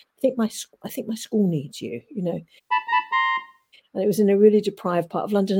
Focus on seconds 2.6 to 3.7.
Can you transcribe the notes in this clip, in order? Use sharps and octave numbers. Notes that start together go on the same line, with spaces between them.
A5 B5
A#5
A5 B5
A#5 C6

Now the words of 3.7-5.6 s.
And it was in a really deprived part of London.